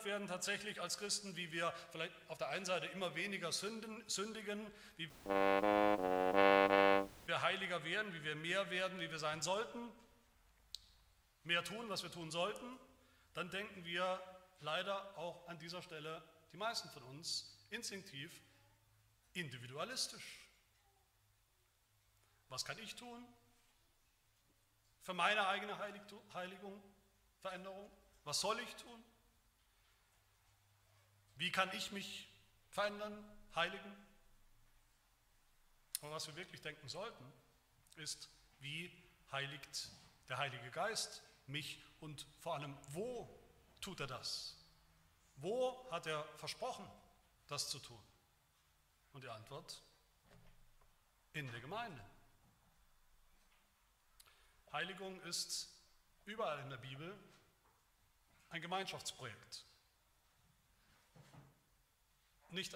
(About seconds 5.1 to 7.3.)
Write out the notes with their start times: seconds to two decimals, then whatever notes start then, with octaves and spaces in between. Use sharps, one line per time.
5.27 G2
5.62 G#2
5.98 F#2
6.33 G2
6.69 G2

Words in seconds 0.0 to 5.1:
werden tatsächlich als Christen, wie wir vielleicht auf der einen Seite immer weniger sünden, sündigen, wie